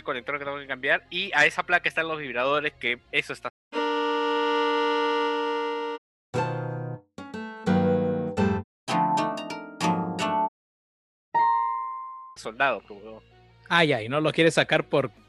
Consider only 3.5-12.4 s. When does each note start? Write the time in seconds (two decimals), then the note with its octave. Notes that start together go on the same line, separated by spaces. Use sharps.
3.73 D4 A#4
6.34 B2 D#3 E4 F4 C5 A5
7.18 C#4
7.34 A3
7.66 G2 D#3 F#3 A#3 B4
8.37 F2 G#2 G3 A3 C5 A5
8.88 D3 F3 A3 B3 C4 E4
9.17 A3 D4 D#4
9.37 A#5
9.50 A#4
9.80 F2 G#2 F3 F#3 A#3
10.19 A3 D4 E5 F#5 A#5
11.34 A#5 C6